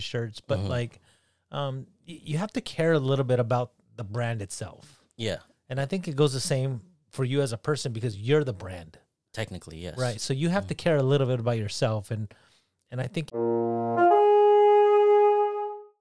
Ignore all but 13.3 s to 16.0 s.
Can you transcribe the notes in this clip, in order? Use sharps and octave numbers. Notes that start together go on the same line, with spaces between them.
A#2
F4
G#4